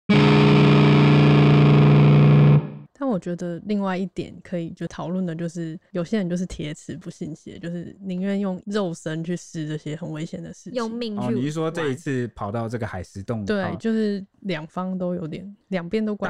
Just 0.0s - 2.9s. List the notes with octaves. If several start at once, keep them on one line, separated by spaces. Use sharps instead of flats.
D3 G#3